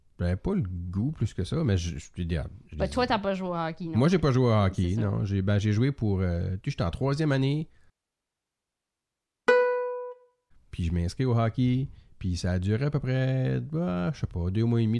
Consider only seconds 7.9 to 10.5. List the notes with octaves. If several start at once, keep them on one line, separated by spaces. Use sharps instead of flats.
B4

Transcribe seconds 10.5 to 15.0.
puis je m'inscris au hockey, puis ça a duré à peu près, bah, je sais pas, deux mois et demi,